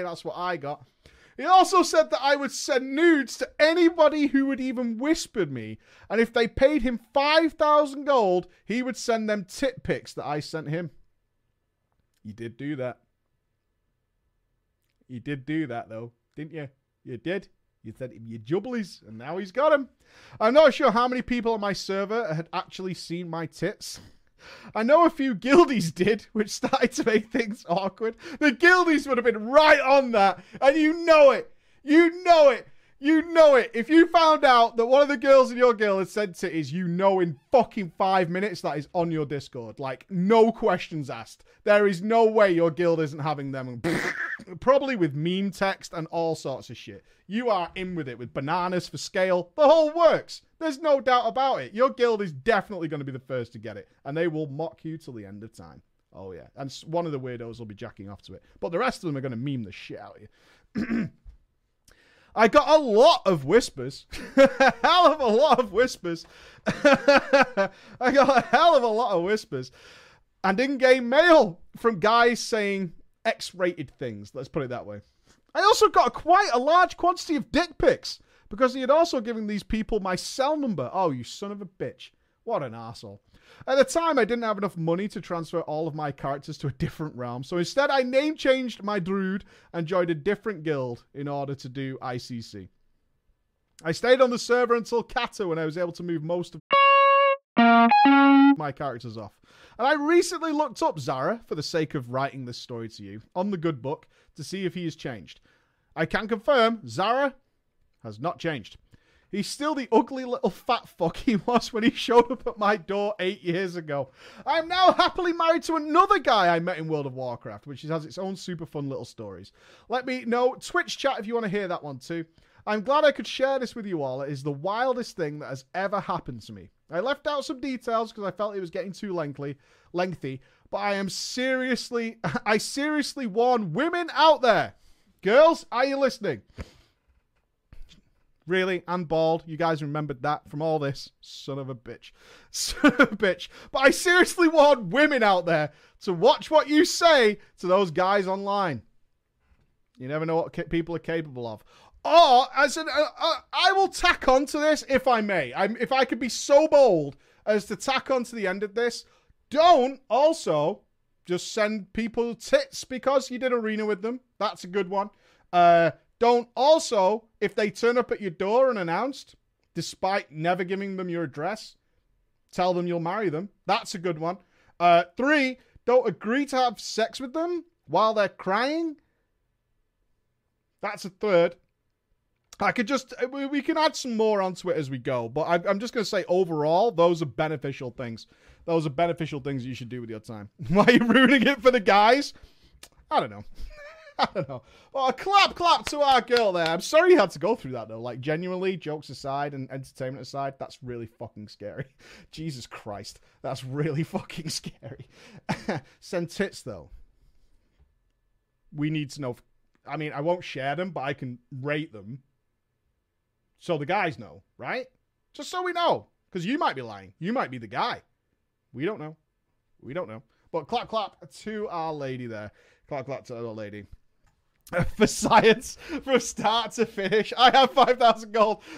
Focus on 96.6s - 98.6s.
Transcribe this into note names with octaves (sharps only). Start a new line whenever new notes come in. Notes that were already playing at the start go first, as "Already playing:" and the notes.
C#5
A#3
G#5
C#4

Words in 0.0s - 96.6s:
That's what I got. He also said that I would send nudes to anybody who would even whisper me, and if they paid him 5,000 gold, he would send them tit pics that I sent him. You did do that. You did do that, though, didn't you? You did. You said your jubblies, and now he's got him. I'm not sure how many people on my server had actually seen my tits. I know a few guildies did, which started to make things awkward. The guildies would have been right on that, and you know it. You know it. You know it. If you found out that one of the girls in your guild had sent titties, you know in fucking five minutes that is on your Discord. Like, no questions asked. There is no way your guild isn't having them. Probably with meme text and all sorts of shit. You are in with it with bananas for scale. The whole works. There's no doubt about it. Your guild is definitely going to be the first to get it. And they will mock you till the end of time. Oh, yeah. And one of the weirdos will be jacking off to it. But the rest of them are going to meme the shit out of you. I got a lot of whispers. hell of a lot of whispers. I got a hell of a lot of whispers. And in game mail from guys saying X rated things. Let's put it that way. I also got quite a large quantity of dick pics because he had also given these people my cell number. Oh, you son of a bitch. What an asshole. At the time, I didn't have enough money to transfer all of my characters to a different realm, so instead I name changed my druid and joined a different guild in order to do ICC. I stayed on the server until Kata when I was able to move most of